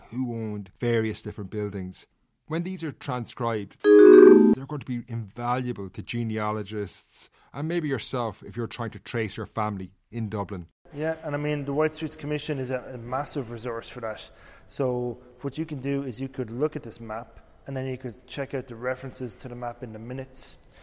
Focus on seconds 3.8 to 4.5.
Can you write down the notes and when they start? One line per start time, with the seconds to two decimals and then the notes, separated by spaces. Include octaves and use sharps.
3.84 D#4 G#4
3.99 F#4
4.06 B3
4.13 G4
4.26 A3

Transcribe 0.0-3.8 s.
who owned various different buildings. When these are transcribed,